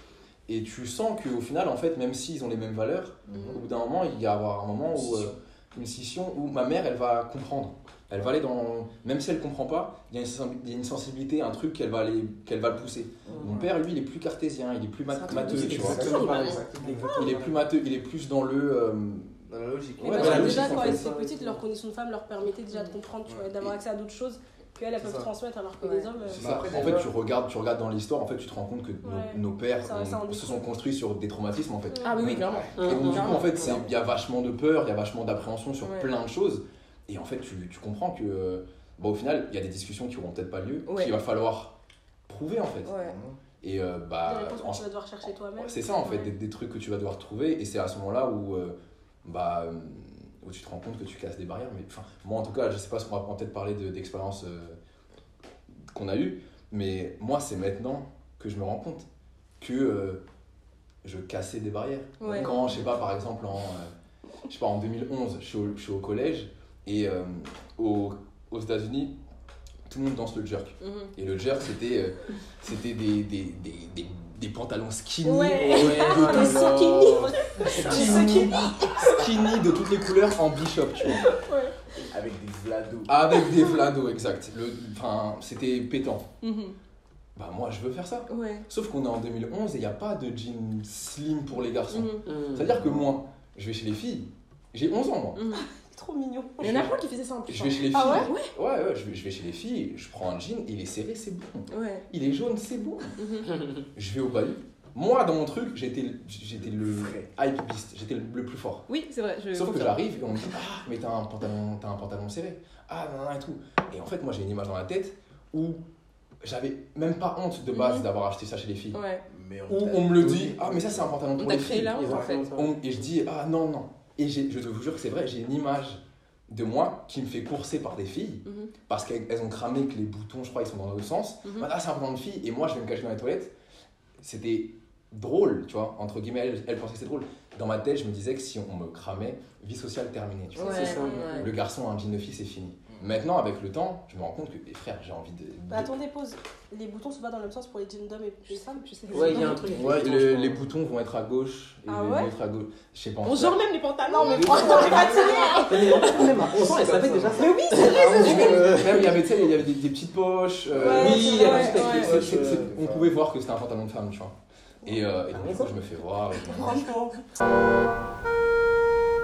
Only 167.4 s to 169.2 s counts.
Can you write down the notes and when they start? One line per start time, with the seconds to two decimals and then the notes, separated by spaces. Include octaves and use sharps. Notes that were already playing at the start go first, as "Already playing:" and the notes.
Already playing: A#2 G3 A#3 B4
168.25 A#4